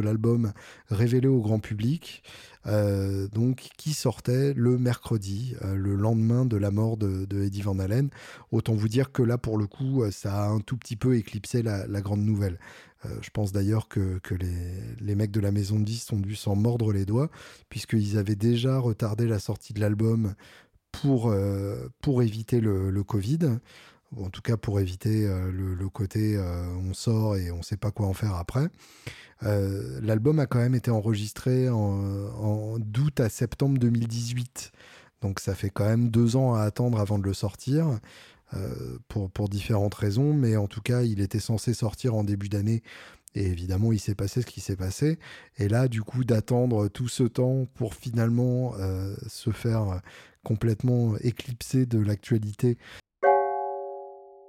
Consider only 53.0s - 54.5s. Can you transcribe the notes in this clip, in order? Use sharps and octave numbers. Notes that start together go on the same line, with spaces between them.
G4 C#5 F5 F#5 G#5